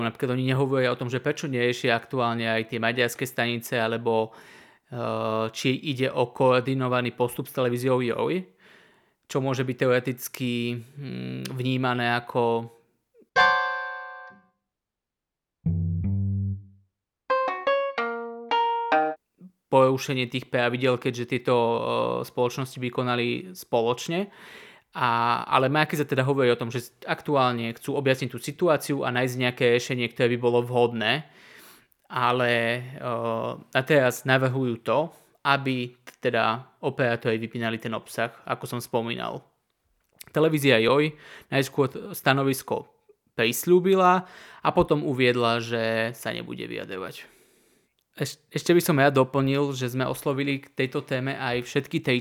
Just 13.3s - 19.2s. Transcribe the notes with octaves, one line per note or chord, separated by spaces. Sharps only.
C5 C#5 F#5 A5 C6 D6
F#2 E3
G2
C5
F#4
C#5
A#3
A#4
D#3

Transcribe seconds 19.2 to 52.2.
porušenie tých pravidel, keďže tieto uh, spoločnosti by konali spoločne. A, ale Marky sa teda hovorí o tom, že aktuálne chcú objasniť tú situáciu a nájsť nejaké riešenie, ktoré by bolo vhodné ale uh, a teraz navrhujú to, aby teda operátori vypínali ten obsah, ako som spomínal. Televízia Joj najskôr stanovisko prislúbila a potom uviedla, že sa nebude vyjadrovať. Eš, ešte by som ja doplnil, že sme oslovili k tejto téme aj všetky tej